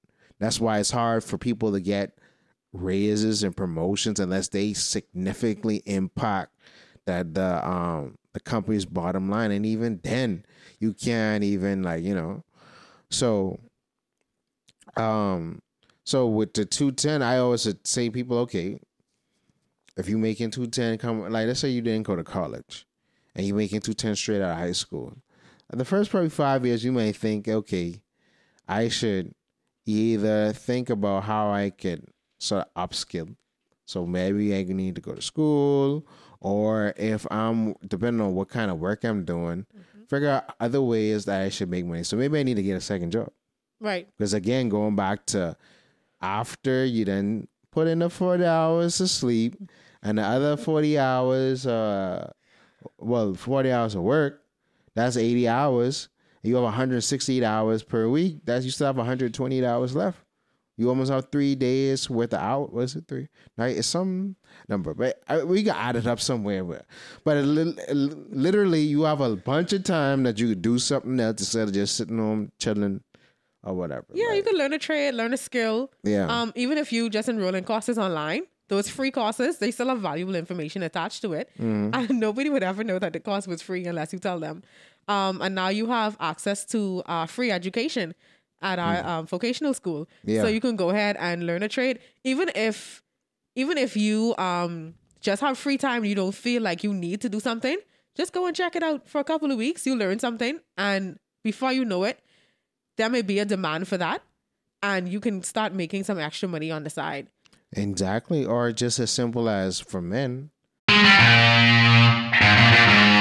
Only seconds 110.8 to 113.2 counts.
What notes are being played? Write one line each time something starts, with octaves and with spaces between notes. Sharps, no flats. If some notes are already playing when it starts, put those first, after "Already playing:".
G#3
G3
A#2
G#2
A#2
A#2
G#2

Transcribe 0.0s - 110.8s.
That's why it's hard for people to get raises and promotions unless they significantly impact that the, um, the company's bottom line. And even then, you can't even like, you know, so, um, so with the 210, I always say people, okay, if you making 210 come like let's say you didn't go to college and you're making 210 straight out of high school. The first probably five years you may think, okay, I should either think about how I could sort of upskill. So maybe I need to go to school or if I'm depending on what kind of work I'm doing, figure out other ways that I should make money. So maybe I need to get a second job. Right. Because again, going back to after you then put in the 40 hours of sleep and the other 40 hours, uh, well, 40 hours of work, that's 80 hours. You have 168 hours per week. That's you still have 128 hours left. You almost have three days worth of out. What is it? Three? Right? It's some number, but I, we got added up somewhere. But, but it literally, you have a bunch of time that you could do something else instead of just sitting home chilling or whatever. Yeah, Like, you can learn a trade, learn a skill. Yeah. Um, even if you just enroll in courses online, those free courses, they still have valuable information attached to it. Mm-hmm. And nobody would ever know that the course was free unless you tell them. Um, and now you have access to uh, free education at our um, vocational school. Mm. Yeah. So you can go ahead and learn a trade, even if even if you um just have free time and you don't feel like you need to do something, just go and check it out for a couple of weeks. You learn something, and before you know it, there may be a demand for that, and you can start making some extra money on the side. Exactly. Or just as simple as for men,